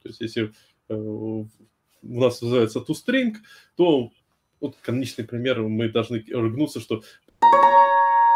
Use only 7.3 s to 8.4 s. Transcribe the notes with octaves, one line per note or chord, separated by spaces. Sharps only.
A#5
C#5
A#5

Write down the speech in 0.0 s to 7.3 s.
То есть если э, у нас называется toString, то вот каноничный пример, мы должны ругнуться, что